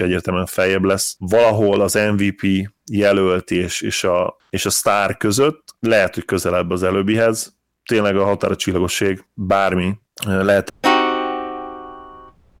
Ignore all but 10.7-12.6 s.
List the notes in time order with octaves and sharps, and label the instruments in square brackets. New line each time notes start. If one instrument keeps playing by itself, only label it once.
[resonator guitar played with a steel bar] C4 D#4 F#4 G4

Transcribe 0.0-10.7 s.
egyértelműen feljebb lesz. Valahol az MVP jelölt és, és, a, és a sztár között, lehet, hogy közelebb az előbbihez, tényleg a határa csillagosség, bármi lehet